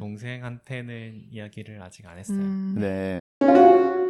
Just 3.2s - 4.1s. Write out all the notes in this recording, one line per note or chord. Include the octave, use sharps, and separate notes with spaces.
C#4
F4
F#4